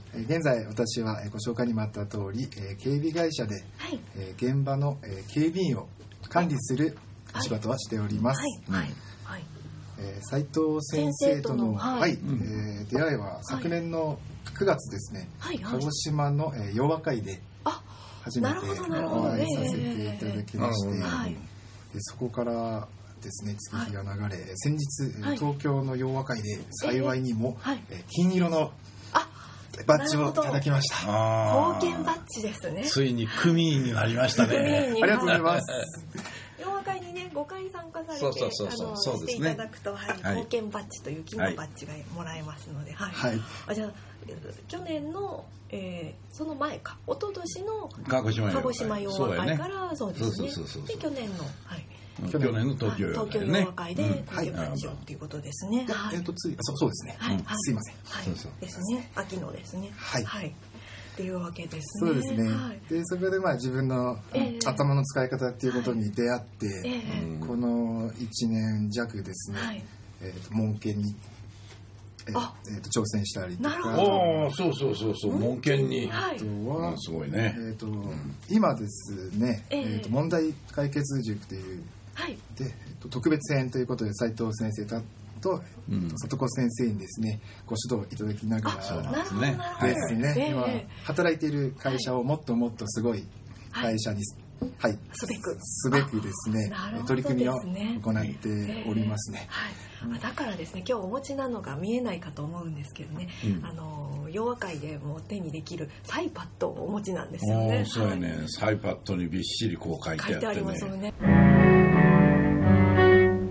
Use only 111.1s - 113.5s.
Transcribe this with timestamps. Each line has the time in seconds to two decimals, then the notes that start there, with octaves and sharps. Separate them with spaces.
111.22 E2 C#3 G3
111.57 F#4
111.90 E2 D3 G3
112.60 G2 F#3
112.95 F#4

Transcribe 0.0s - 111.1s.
現在、私はえーご紹介にもあった通り、えー警備会社で、はい。えー現場のえー警備員を管理するお仕事をしております。斉藤先生とのはい。はい、えー出会いは昨年の 9月ですね、鹿児島の、えー洋和会であ初めてお会いええさせていただきまして、そこからですね月日が流れ、先日、はい。東京の洋和会で幸いにも、はい。えー金色のあバッジをいただきました。あ貢献バッジですね。ついに組員になりましたね。にありがとうございます。洋和会にね5回参加されてそうそうそうそう。あのそうですね。していただくと、はいはい。貢献バッジという金のバッジがもらえますので、はい。はい。あじゃあ去年の、えーその前か一昨年の鹿児島鹿児島洋和会からそうですね。そうそうそうそう。で去年の、はい去年の東京はい。東京ね。洋和会でうん。貢献バッジをっていうことですね、ではい。えっ、とついそうそうですね、はい、はい、すいません。はい、そうそう。ですね。秋のですね。はい。はい、っていうわけですね。そうですね、はい。でそこでまあ自分のええ。頭の使い方っていうことに出会って、ええ。うん。この1年弱ですね、はい。えー、と門検に、えーあ。えーと挑戦したりとか。なるほど。おおそうそうそうそう。門検に。はい。あとは、うんすごいね。えー、と今ですね、ええ。えーと問題解決塾というはい。で、えーと特別編ということで斉藤先生とと,、うん。里子先生にですねご指導いただきながらですね、ええ今え。え働いている会社をもっともっとすごい。会社に、はい。すべく。すべくですね。あなるほど取り組みを行っておりますね。はい、あだからですね今日お持ちなのが見えないかと思うんですけどね、うん。あの洋和会でも手にできるサイパッドをお持ちなんですよおねーそうやはいね。サイパッドにびっしりこう書いて書いてあってますよね。